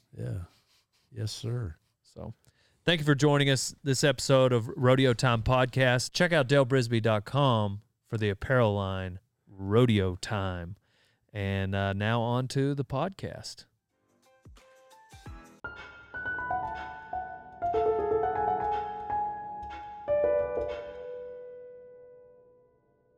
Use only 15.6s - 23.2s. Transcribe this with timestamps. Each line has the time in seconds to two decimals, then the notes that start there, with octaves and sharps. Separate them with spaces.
15.64 F6
16.14 F#6
16.26 F#6
16.38 B5
16.51 F#5
16.63 A5
17.13 F#5
17.62 F5
17.74 A4
17.86 A4
17.99 G#4
18.11 A4
18.23 F#5
18.35 G#5
18.48 F#5
18.60 G#5
19.10 G#5
20.08 D5
20.24 B4
20.41 D5
20.57 B4